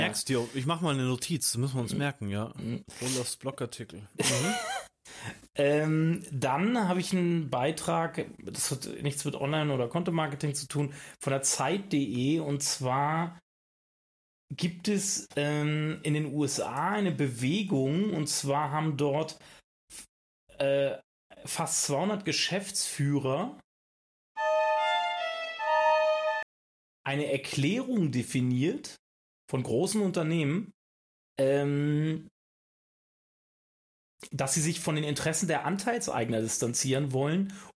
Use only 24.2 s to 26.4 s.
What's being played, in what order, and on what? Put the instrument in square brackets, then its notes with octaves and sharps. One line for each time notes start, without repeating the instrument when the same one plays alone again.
[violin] D#5 [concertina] A5
[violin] F5
E5
[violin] D#5 [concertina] A5
[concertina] A#5
A5
A#5
A5
A5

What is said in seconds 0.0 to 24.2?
Merkst du, ich mach mal eine Notiz, das müssen wir uns mhm. merken, ja. Mhm. Olafs Blogartikel. Ähm, dann habe ich einen Beitrag, das hat nichts mit Online- oder Kontomarketing zu tun, von der Zeit.de und zwar gibt es ähm, in den USA eine Bewegung. Und zwar haben dort äh, fast 200 Geschäftsführer